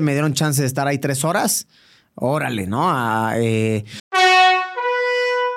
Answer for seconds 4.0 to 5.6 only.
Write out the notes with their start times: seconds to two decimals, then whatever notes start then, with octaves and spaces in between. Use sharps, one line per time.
4.13 F#4
4.75 B4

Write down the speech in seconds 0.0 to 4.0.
me dieron chance de estar ahí tres horas. Órale, ¿no? Eh,